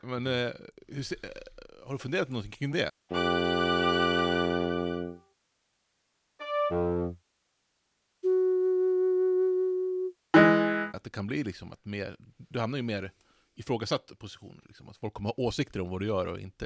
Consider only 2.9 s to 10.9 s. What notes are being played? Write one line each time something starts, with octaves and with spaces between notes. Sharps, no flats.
F2 G4 D6 F#6
D5
F2
F#4
E3 G#3